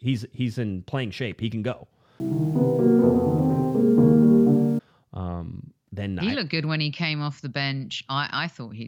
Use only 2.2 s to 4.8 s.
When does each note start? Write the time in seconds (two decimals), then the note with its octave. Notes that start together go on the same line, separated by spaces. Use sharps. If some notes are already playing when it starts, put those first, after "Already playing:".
Already playing: C2
2.31 D#3
2.55 C3 B3
2.79 F#3 A#3
2.99 B3
3.02 F2 A#3
3.14 B3
3.26 D#3 B3
3.38 C4
3.50 C3 C4
3.74 G#3 A#3
3.97 D#2 A#3
4.22 G3
4.46 D3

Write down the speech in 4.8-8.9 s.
Um, then he I, looked good when he came off the bench. I, I thought he.